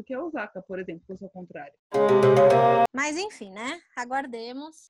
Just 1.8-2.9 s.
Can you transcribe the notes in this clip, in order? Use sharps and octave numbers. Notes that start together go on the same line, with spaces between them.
C#3 G#3
C3
C3
C#3
C3 A#3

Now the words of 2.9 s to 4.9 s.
Mas enfim, né? Aguardemos.